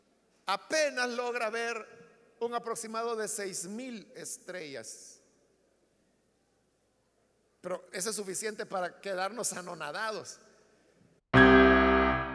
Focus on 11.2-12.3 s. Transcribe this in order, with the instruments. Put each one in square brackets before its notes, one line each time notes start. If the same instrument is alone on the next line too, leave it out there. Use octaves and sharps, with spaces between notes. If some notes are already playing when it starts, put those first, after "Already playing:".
[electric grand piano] C2 C3 G6 G#6